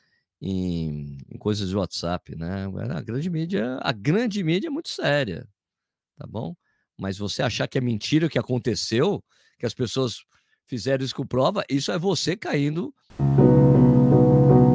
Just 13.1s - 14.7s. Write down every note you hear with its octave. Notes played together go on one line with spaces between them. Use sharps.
C#2
B2 F#3 B3 D#4
C#2
B2 F#3 B3 D#4
C#2
B2 F#3 B3 D#4
C#2
B2 F#3 B3 D#4